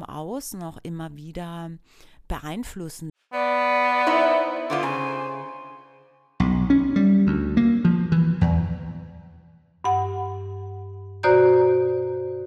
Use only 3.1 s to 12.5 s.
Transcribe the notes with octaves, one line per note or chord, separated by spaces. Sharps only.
B3 D5
D#4 E4 C5
D3 B3 F4 C5
C#3 G#5
B1
C#4
G3
D2
A#3
F3
E3
E2
G2 F#5
B2 F#4 C5 D5 A#5 G6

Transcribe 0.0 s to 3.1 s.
Außen auch immer wieder beeinflussen